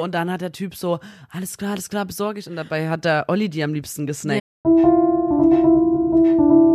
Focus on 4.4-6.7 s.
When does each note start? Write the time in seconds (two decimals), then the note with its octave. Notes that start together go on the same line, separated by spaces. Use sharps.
4.65 E4
4.84 F4
5.30 D4
5.39 E4
5.52 F4
5.64 E4
5.76 E4
5.94 F4
6.12 E4
6.39 D4
6.50 E4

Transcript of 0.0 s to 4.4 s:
Und dann hat der Typ so, alles klar, alles klar, besorge ich. Und dabei hat der Olli die am liebsten gesnackt.